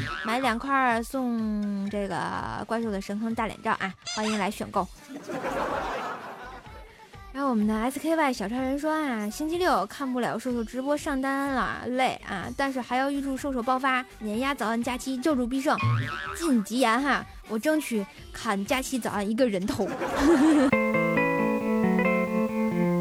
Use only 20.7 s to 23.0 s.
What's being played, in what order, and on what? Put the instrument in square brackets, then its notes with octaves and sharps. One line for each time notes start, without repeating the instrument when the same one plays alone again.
[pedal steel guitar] A3 C5
E3 C5
C#4 B4
A3
A3
F#3
B4
A3 C5
A3
A3
F3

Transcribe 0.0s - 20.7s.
买两块送这个怪兽的神坑大脸罩啊，欢迎来选购。然后我们的 SKY 小超人说啊，星期六看不了瘦瘦直播上单了，累啊！但是还要预祝瘦瘦爆发，碾压早安假期，救助必胜，晋级言哈！我争取砍假期早安一个人头。